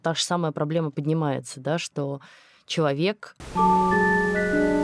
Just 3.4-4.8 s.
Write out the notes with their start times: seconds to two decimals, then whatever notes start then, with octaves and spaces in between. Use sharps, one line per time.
3.55 F#3 A4 A5 D6
3.91 G#3 G#4 A6
4.34 D#5 F#6 B6
4.53 D4 G#4